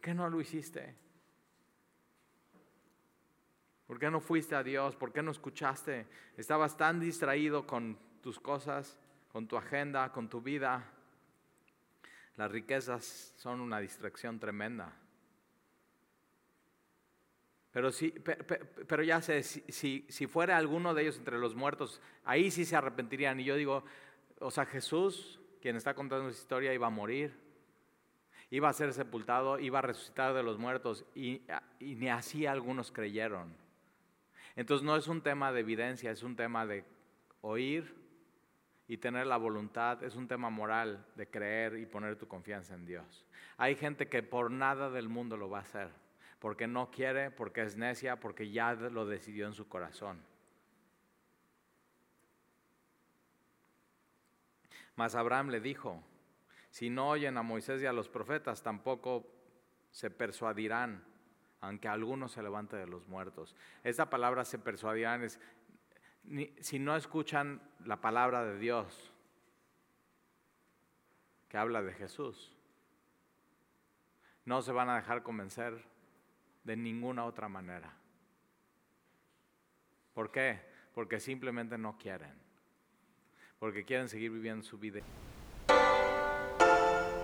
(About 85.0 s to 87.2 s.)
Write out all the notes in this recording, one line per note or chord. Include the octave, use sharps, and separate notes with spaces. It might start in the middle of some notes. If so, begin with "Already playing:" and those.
G3 B3 C4 D4
F3 A4 A5